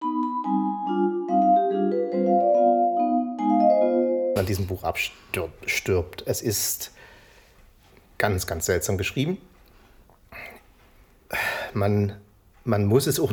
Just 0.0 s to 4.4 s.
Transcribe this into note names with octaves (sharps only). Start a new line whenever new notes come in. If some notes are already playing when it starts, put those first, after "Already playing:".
B3 D#4 B5
B5
G3 C4 D#4 G#5
G3 D4 F4
G3 C4 D#4 F5
F5
G4
G3 D4 F4 G#4
B4
G3 C4 F4 C5
F5
D5
B3 F4 F5
B3 D#4
G#3 B3 D#4 G#5
F5
D#5
C5
B3 F4